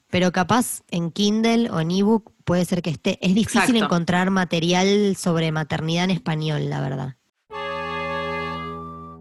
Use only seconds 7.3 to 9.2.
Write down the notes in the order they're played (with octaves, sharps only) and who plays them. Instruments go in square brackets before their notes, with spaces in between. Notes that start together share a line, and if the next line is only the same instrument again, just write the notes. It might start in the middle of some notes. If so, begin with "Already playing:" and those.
[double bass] E2 [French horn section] G#4 [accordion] C#5 A5 [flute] D6